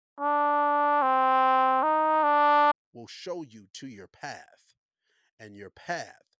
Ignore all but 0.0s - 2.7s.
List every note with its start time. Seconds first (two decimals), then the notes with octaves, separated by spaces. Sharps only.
0.20 D4
1.02 C4
1.83 D#4
2.23 D4